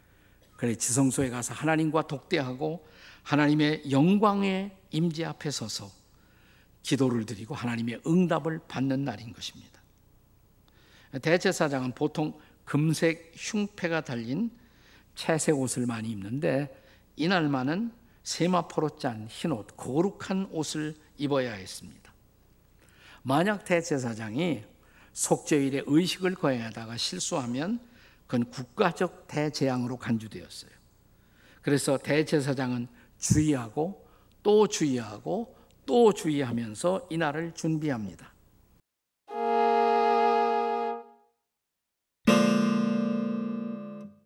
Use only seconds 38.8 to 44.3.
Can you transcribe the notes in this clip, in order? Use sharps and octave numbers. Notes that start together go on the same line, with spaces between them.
A#3 G#4
D3 F3 G#3 A#3